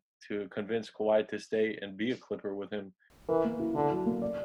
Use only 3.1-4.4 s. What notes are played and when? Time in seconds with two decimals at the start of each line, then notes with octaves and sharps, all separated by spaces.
3.28 E3 A#4
3.44 A#3
3.60 E4
3.75 D3 E4
3.91 F#3
4.06 A#3
4.22 D5